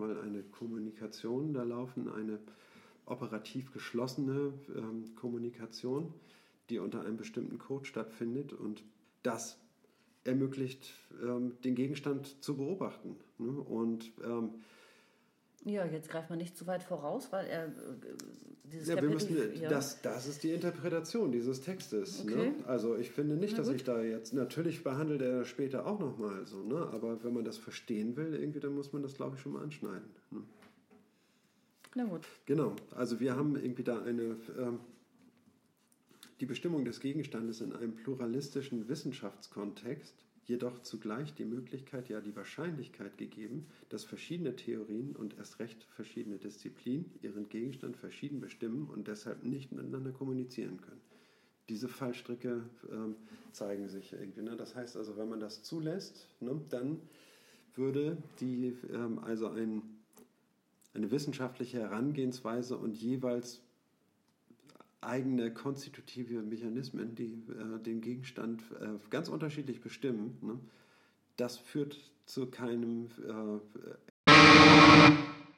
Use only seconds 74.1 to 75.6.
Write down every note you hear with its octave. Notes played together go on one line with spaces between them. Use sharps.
D3 D#3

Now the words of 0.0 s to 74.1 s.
mal, eine Kommunikation da laufen, eine operativ geschlossene ähm, Kommunikation, die unter einem bestimmten Code stattfindet und das ermöglicht, ähm, den Gegenstand zu beobachten. Ne? Und ähm, ja, jetzt greift man nicht zu weit voraus, weil er äh, dieses ja, Kapitel, wir müssen, ja. das, das ist die Interpretation dieses Textes. Ne? Okay. Ne? Also ich finde nicht, dass ich da jetzt, natürlich behandelt er später auch nochmal so, ne? aber wenn man das verstehen will, irgendwie, dann muss man das, glaube ich, schon mal anschneiden. Ne? Na gut. Genau, also wir haben irgendwie da eine, ähm, die Bestimmung des Gegenstandes in einem pluralistischen Wissenschaftskontext, jedoch zugleich die Möglichkeit, ja die Wahrscheinlichkeit gegeben, dass verschiedene Theorien und erst recht verschiedene Disziplinen ihren Gegenstand verschieden bestimmen und deshalb nicht miteinander kommunizieren können. Diese Fallstricke ähm, zeigen sich irgendwie. Ne? Das heißt also, wenn man das zulässt, ne, dann würde die, ähm, also ein eine wissenschaftliche Herangehensweise und jeweils eigene konstitutive Mechanismen, die äh, den Gegenstand äh, ganz unterschiedlich bestimmen, ne? das führt zu keinem äh,